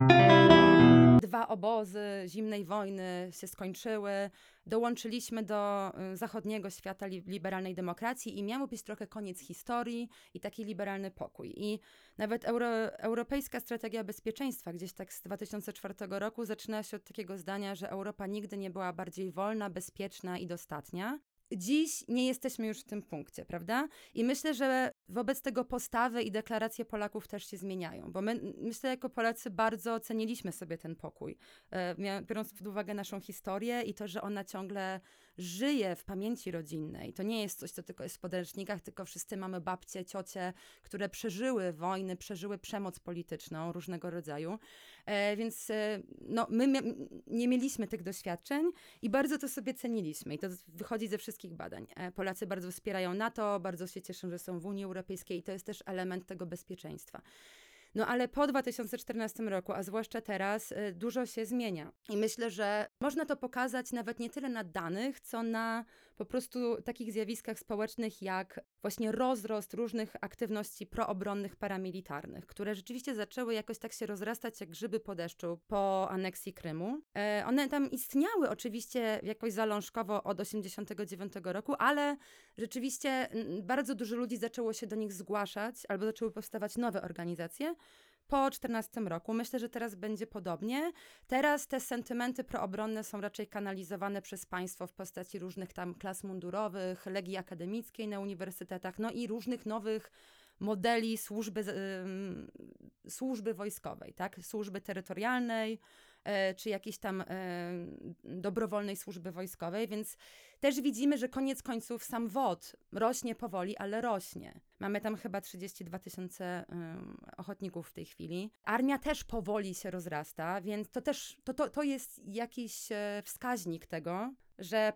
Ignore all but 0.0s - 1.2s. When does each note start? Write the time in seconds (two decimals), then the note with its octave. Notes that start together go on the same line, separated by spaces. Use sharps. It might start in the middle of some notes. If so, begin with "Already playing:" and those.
Already playing: C3
0.10 F4
0.19 G3
0.30 E4
0.49 E2 E4
0.80 B2